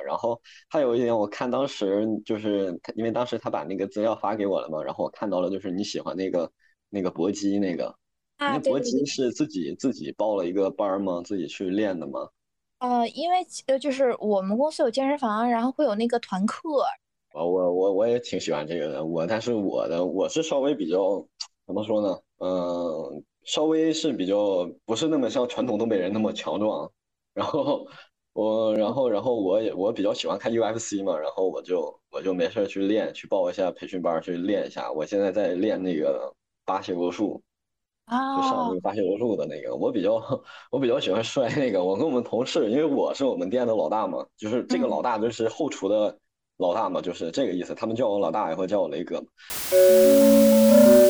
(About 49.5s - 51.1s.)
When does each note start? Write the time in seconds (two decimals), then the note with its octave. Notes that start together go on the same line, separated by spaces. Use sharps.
49.72 F#4 C#5
49.88 A3
50.04 C#4
50.21 A3
50.36 A3
50.52 A3
50.61 C#5
50.69 B3 D5
50.86 F#4 D5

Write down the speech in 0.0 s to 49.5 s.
然后还有一点，我看当时就是因为当时他把那个资料发给我了嘛，然后我看到了就是你喜欢那个那个搏击那个，啊，那搏击是自己自己报了一个班吗？自己去练的吗？呃，因为呃就是我们公司有健身房，然后会有那个团课。我我我我也挺喜欢这个的，我但是我的我是稍微比较怎么说呢？嗯。稍微是比较不是那么像传统东北人那么强壮，然后 我然后然后我也我比较喜欢看 UFC 嘛，然后我就我就没事去练，去报一下培训班去练一下。我现在在练那个巴西柔术，啊，就上那个巴西柔术的那个。我比较我比较喜欢摔那个。我跟我们同事，因为我是我们店的老大嘛，就是这个老大就是后厨的老大嘛，就是这个意思。他们叫我老大，也会叫我雷哥嘛。